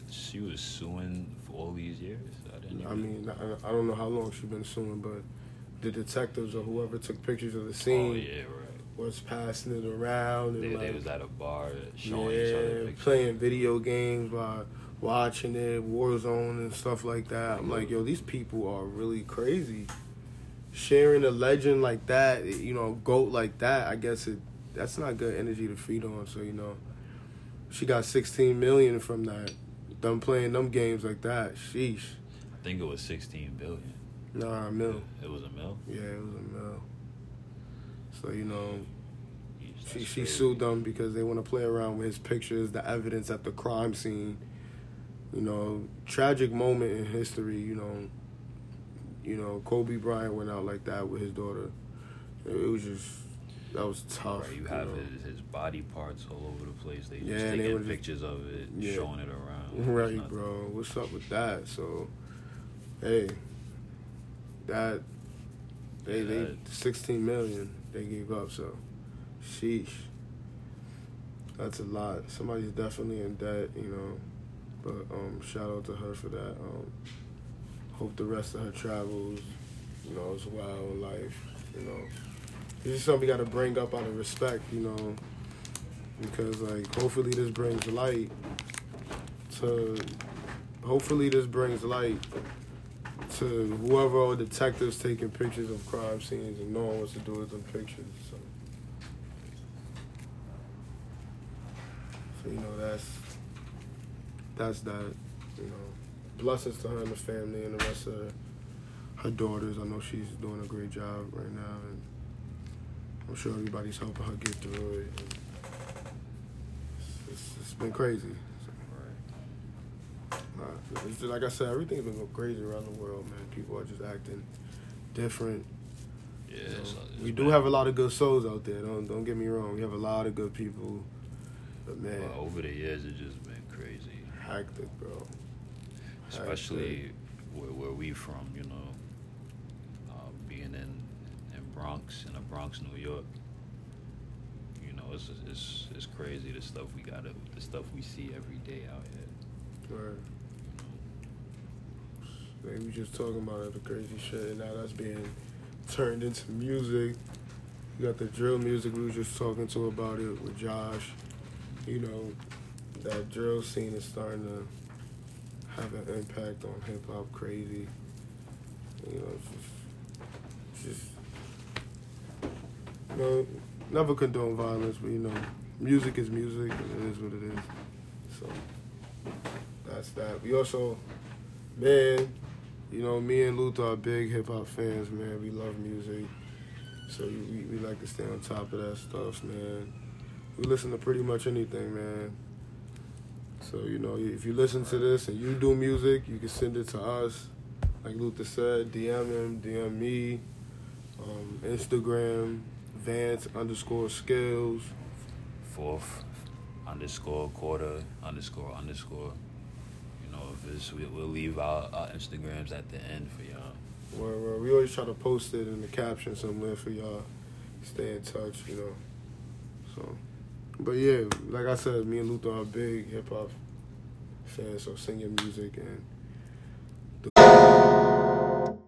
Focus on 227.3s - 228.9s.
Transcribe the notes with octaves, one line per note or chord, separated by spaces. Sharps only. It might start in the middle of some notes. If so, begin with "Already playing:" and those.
D2 C3 F3 G#3 A#3 B3